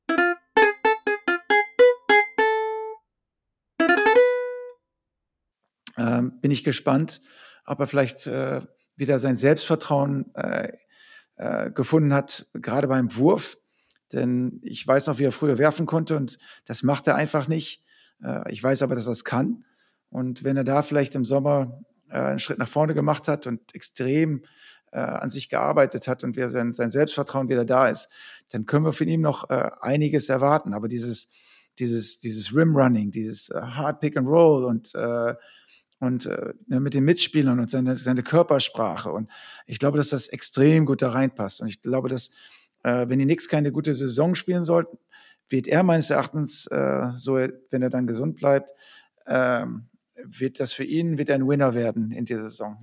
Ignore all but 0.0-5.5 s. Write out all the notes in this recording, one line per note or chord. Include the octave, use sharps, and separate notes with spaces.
E4
F4
A4
G#4
A4
G#4
F4
G#4
B4
G#4
A4
E4
F4
G#4
A4
B4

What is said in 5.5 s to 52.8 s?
ähm, bin ich gespannt, ob er vielleicht äh, wieder sein Selbstvertrauen äh, äh, gefunden hat, gerade beim Wurf. Denn ich weiß noch, wie er früher werfen konnte und das macht er einfach nicht. Äh, ich weiß aber, dass er es kann. Und wenn er da vielleicht im Sommer äh, einen Schritt nach vorne gemacht hat und extrem äh, an sich gearbeitet hat und wer sein, sein Selbstvertrauen wieder da ist, dann können wir von ihm noch einiges erwarten. Aber dieses, dieses, dieses Rim-Running, dieses Hard Pick and Roll und und äh, ne, mit den Mitspielern und seine, seine Körpersprache. Und ich glaube, dass das extrem gut da reinpasst. Und ich glaube, dass äh, wenn die Knicks keine gute Saison spielen sollten, wird er meines Erachtens, äh, so wenn er dann gesund bleibt, ähm, wird das für ihn wird ein Winner werden in dieser Saison.